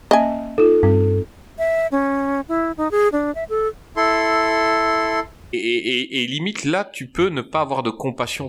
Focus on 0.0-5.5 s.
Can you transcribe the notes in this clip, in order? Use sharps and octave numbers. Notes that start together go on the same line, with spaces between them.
A#3 C#4 D#5 E5 G#5
D#4 F4 A4
G2 C4
E5
C#4
E4
D#4
G#4
D4
E5
A4
E4 A4 C6